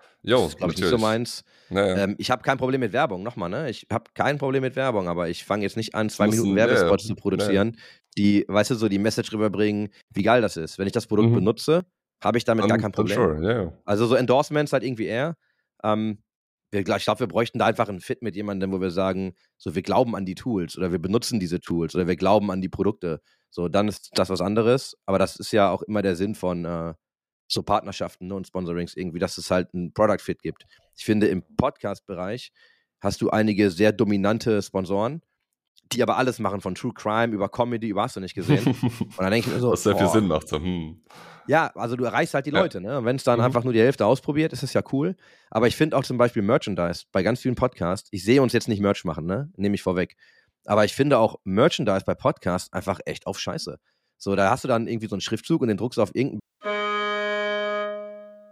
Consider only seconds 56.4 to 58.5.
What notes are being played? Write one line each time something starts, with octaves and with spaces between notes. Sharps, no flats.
G#3 D#5